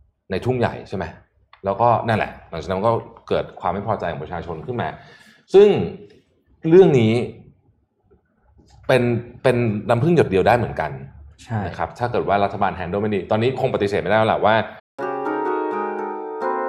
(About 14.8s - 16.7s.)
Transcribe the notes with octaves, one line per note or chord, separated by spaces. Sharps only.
C#3 F#4 G4
D#4 A4 A#4
F#4 D#5 G#5
G#3 D#4 G5
A4
A#3 C4 F#4 B4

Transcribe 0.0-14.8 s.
ในทุ่งใหญ่ใช่ไหมแล้วก็นั่นแหละ หลังจากนั้นก็เกิดความไม่พอใจของประชาชนขึ้นมาซึ่งเรื่องนี้เป็นเป็นน้ำพึ่งหยดเดียวได้เหมือนกันใช่นะครับถ้าเกิดว่ารัฐบาลแฮนด์ลไม่ดีตอนนี้คงปฏิเสธไม่ได้แล้วแหละว่า